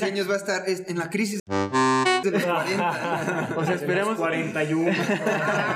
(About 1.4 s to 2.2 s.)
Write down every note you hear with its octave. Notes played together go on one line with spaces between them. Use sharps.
G2
C3
F#4